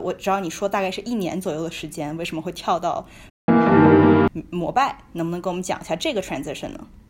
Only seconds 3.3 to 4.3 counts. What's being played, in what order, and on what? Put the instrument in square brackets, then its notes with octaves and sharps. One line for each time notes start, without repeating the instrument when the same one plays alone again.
[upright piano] E3 [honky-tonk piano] A#3
[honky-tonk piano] G2
[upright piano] D#3
[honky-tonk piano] G2
A#3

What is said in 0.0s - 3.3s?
我只要你说大概是一年左右的时间，为什么会跳到